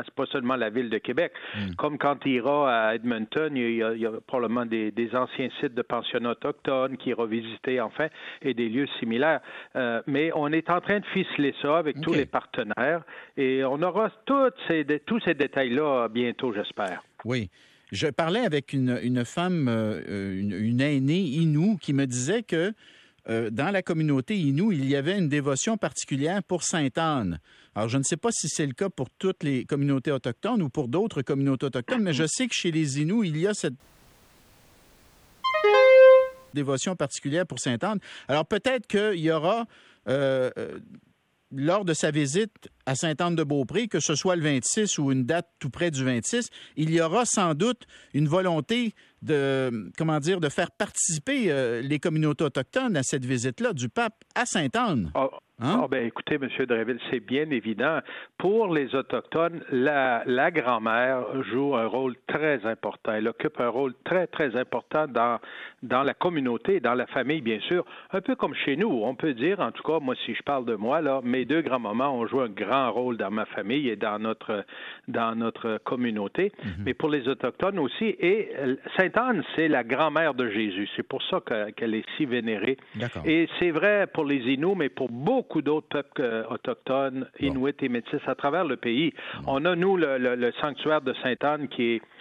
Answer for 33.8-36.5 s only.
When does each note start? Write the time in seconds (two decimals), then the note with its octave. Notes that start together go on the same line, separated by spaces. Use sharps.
35.44 C6
35.54 D#5
35.64 G#4
35.74 C5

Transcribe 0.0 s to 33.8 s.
Hein? C'est pas seulement la ville de Québec. Hmm. Comme quand il ira à Edmonton, il y a, probablement des, anciens sites de pensionnats autochtones qui ira visiter enfin et des lieux similaires. Euh, mais on est en train de ficeler ça avec tous les partenaires et on aura ces, tous ces détails-là bientôt, j'espère. Oui. Je parlais avec une, femme, euh, une, aînée Inou, qui me disait que euh, dans la communauté Inou, il y avait une dévotion particulière pour Sainte-Anne. Alors, je ne sais pas si c'est le cas pour toutes les communautés autochtones ou pour d'autres communautés autochtones, mais je sais que chez les Inou, il y a cette